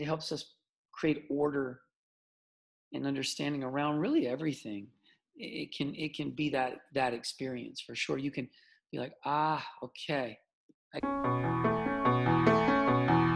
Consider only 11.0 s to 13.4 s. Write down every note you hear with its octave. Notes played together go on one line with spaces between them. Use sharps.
C#4
B2
E2
A3
C#4
B2
E2
A3
C#4
B2
E2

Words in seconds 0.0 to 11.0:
helps us create order and understanding around really everything. It can it can be that that experience for sure. You can be like ah okay i